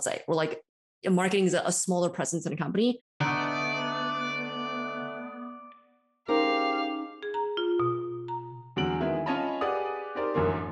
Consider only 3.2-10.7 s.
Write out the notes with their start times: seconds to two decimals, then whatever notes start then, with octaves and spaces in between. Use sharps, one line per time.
3.21 D3 A3 B3 D#4 D5
6.28 C#4 D#4 G4 G#4 A#4 C5 F5
7.23 G#4
7.34 A#5
7.57 F4
7.80 B2
8.28 A#5
8.76 E2 D3 F#3 G#3 D7 F#7
9.01 D#3 G#3 B3 E4
9.26 C#4 F4 C#5 D#5 A5 B5
9.61 G4 G#4 B4 D5 F#5 D#6
10.15 D#4 G4 A#4 C5 D5
10.34 A1 F#2 D3 A#3 C6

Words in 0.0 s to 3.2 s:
say, or like marketing is a, smaller presence in a company,